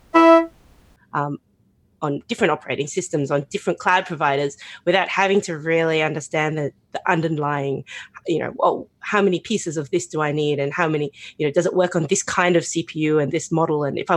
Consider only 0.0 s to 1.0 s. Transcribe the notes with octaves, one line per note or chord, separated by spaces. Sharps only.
E4 E5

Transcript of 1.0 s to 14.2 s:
um, on different operating systems, on different cloud providers, without having to really understand the, the underlying, you know, well, how many pieces of this do I need, and how many, you know, does it work on this kind of CPU and this model, and if I